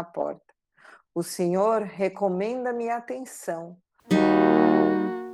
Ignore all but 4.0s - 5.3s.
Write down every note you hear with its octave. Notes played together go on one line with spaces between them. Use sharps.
D#2 G3 A#3 D#4 F#4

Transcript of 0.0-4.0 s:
porta. O Senhor recomenda-me atenção